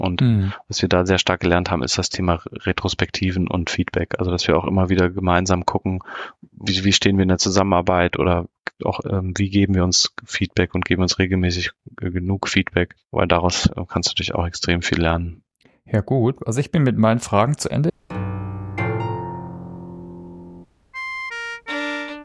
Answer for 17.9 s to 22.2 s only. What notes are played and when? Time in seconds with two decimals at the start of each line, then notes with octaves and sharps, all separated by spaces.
18.10 B1 G2
18.78 F1 A2 F4 G5 C7
19.00 A#5
20.94 C6
21.31 A#4
21.67 D4 A#4